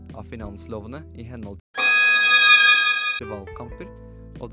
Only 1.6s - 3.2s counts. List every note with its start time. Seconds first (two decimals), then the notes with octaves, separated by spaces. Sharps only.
1.79 D#6 G#6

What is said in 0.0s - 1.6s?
av finanslovene i henhold